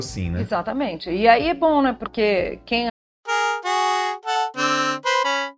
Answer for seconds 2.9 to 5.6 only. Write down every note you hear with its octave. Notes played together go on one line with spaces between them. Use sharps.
G#4 A#4
F#4 G#4
A4 F#5
D3 C4
B4 C5
C#4 B5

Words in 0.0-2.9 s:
assim, né? Exatamente. E aí é bom, né? Porque quem